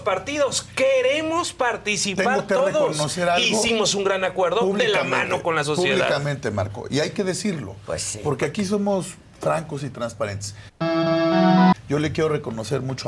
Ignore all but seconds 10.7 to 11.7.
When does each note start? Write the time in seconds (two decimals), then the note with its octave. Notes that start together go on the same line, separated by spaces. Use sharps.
10.81 E3
11.06 E3
11.32 F#3
11.57 B3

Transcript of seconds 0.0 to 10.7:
partidos, queremos participar Tengo que todos. algo Hicimos un gran acuerdo de la mano con la sociedad. Públicamente, Marco. Y hay que decirlo. Pues sí. Porque aquí somos francos y transparentes.